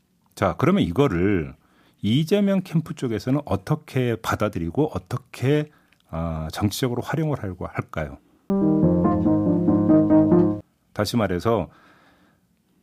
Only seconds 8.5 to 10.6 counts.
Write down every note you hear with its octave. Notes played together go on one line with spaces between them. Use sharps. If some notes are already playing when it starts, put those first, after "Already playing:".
Already playing: G3
D#3
F2
G#2 F3 F4
G#2 D#3 D#4
F3 D4
G#2 D4
G#2 D#3 D#4
G#2 D#3 D#4
D#4
G#2 F3 F4